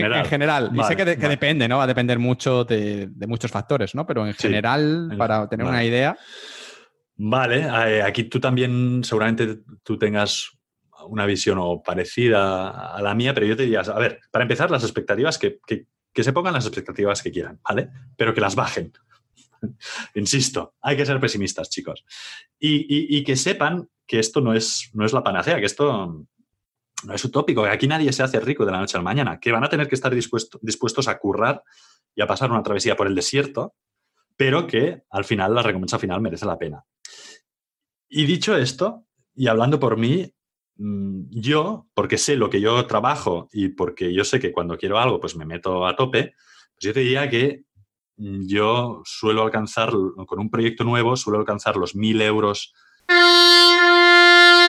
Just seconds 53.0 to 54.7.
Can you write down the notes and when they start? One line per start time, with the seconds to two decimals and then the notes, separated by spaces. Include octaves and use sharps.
53.10 F4
53.79 F4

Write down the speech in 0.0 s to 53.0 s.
general. y sé que, depende, ¿no? Va a depender mucho de, muchos factores, ¿no? Pero en general, para tener una idea. Vale, eh, aquí tú también seguramente tú tengas una visión o parecida a la mía, pero yo te diría, a ver, para empezar, las expectativas, que, que se pongan las expectativas que quieran, ¿vale? Pero que las bajen. Insisto, hay que ser pesimistas, chicos. Y, que sepan que esto no es, no es la panacea, que esto no es utópico, que aquí nadie se hace rico de la noche a la mañana, que van a tener que estar dispuestos a currar y a pasar una travesía por el desierto, pero que al final la recompensa final merece la pena. Y dicho esto, y hablando por mí, mm, yo, porque sé lo que yo trabajo y porque yo sé que cuando quiero algo, pues me meto a tope, pues yo diría que yo suelo alcanzar, con un proyecto nuevo, suelo alcanzar los 1.000 euros